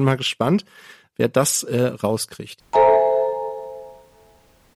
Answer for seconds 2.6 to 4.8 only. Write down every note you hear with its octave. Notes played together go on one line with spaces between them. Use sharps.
A4 C5 E5 G#5 A#5